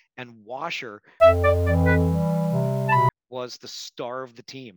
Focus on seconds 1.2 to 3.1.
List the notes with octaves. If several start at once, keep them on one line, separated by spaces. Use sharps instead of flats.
F2 E5
D5
E3 D5
B4
G3
C3
A5
B2 B5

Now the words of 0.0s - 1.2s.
and Washer